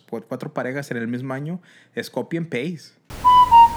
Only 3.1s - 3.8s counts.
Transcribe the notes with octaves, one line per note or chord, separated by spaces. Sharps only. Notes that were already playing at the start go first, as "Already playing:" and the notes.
B5
A#5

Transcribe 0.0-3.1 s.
cuatro parejas en el mismo año, es copy and paste.